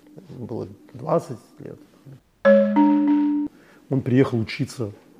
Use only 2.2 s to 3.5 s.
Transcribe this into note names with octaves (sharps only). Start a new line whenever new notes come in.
G#3 C#5
D4
D4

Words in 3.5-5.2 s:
Он приехал учиться